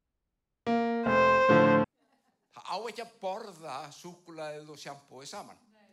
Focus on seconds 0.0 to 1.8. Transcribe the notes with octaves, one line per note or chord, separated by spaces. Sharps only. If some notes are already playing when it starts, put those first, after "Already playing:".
A#3
F1 C5
A2 D3 F3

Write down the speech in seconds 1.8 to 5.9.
Það á ekki að borða súkulæðið og sjampóið saman.